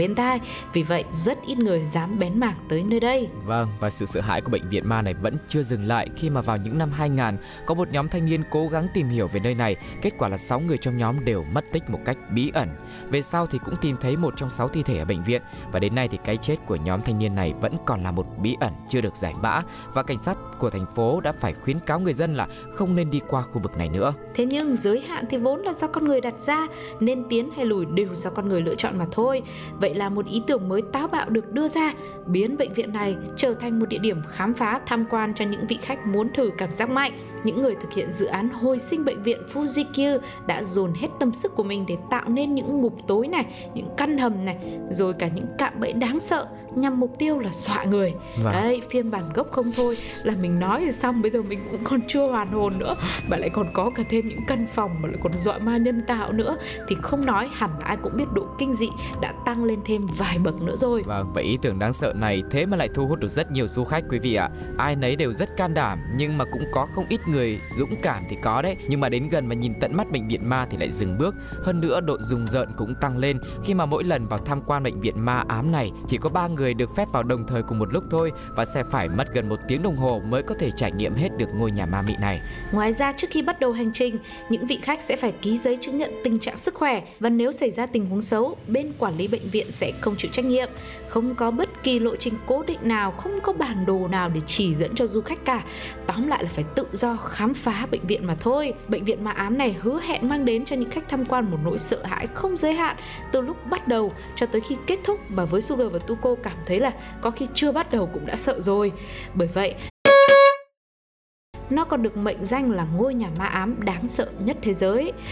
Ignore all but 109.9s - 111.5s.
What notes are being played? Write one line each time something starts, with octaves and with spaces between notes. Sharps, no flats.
C#5
C#5